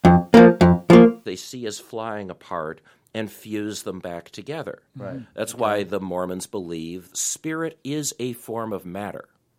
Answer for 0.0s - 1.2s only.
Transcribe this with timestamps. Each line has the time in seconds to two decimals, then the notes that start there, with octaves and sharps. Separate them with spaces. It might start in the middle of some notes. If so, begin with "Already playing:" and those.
0.05 F2
0.34 F3 A#3
0.61 F2
0.90 F3 A#3